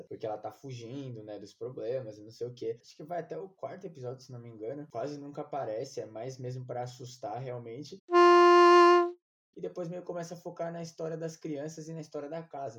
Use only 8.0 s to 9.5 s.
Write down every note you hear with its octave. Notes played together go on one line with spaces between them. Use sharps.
F4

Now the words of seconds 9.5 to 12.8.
E depois meio começa a focar na história das crianças e na história da casa.